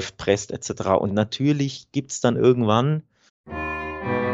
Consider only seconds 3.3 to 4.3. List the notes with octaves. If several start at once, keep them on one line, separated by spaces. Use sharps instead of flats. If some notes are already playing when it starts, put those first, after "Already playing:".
D#2 F4
G#2 B2 G3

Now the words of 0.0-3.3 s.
presst etc. Und natürlich gibt's dann irgendwann